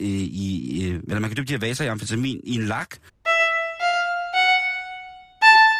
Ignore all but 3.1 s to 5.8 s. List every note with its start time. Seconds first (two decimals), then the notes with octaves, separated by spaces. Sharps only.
3.26 E5
3.80 F5
4.34 F#5
5.42 A5